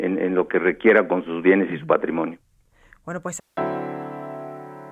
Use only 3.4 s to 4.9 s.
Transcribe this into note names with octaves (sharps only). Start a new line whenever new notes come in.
D3 F#3 C4 E4 E5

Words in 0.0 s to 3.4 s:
en, lo que requiera con sus bienes y su patrimonio. Bueno, pues